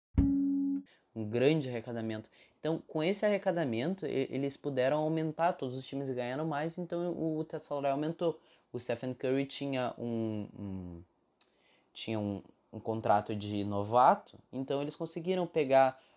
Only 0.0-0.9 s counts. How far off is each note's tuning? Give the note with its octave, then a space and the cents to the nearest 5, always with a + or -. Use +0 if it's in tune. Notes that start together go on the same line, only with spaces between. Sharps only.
G3 -10 C#4 +0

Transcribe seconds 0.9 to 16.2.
um grande arrecadamento. Então, com esse arrecadamento, eles puderam aumentar, todos os times ganharam mais, então o teto salarial aumentou. O Stephen Curry tinha um, um tinha um, um, contrato de novato, então eles conseguiram pegar